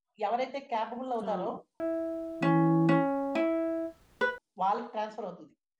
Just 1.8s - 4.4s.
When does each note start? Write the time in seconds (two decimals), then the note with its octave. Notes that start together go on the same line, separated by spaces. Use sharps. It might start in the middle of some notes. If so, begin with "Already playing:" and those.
Already playing: E4
2.41 E3 C#4
2.89 C#4
3.35 E4
4.21 B4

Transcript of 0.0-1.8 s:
ఎవరైతే క్యాపబుల్ అవుతారో అవును